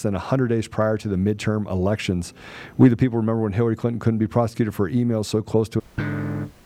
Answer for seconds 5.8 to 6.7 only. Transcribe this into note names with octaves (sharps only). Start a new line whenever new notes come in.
G#2 D3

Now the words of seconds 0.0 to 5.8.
than 100 days prior to the midterm elections. We, the people, remember when Hillary Clinton couldn't be prosecuted for emails so close to